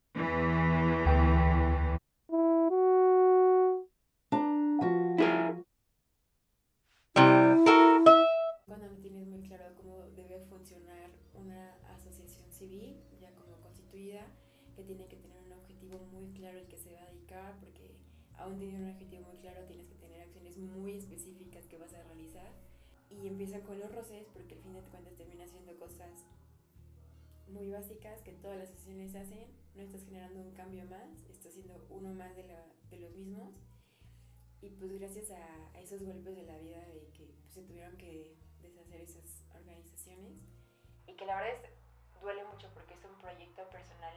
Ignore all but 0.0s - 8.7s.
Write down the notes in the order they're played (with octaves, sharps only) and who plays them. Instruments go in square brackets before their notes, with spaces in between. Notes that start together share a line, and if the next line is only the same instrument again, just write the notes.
[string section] E2 E3
[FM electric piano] D2 G5
[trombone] E4
F#4
[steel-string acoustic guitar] D4 A#5
F3 F#4
[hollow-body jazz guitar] E4 G#4 A#4
[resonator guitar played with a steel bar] C3 G3 [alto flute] E4
[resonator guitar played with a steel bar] F#4 A4 A#4
E5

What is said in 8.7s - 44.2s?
cuando no tienes muy claro cómo debe funcionar una asociación civil, ya como constituida, que tiene que tener un objetivo muy claro al que se va a dedicar, porque aún teniendo un objetivo muy claro tienes que tener acciones muy específicas que vas a realizar. Y empiezan con los roces, porque al fin de cuentas terminas haciendo cosas muy básicas que todas las asociaciones hacen, no estás generando un cambio más, estás siendo uno más de, la, de los mismos. Y pues gracias a, a esos golpes de la vida de que pues, se tuvieron que deshacer esas organizaciones. Y que la verdad es, duele mucho porque es un proyecto personal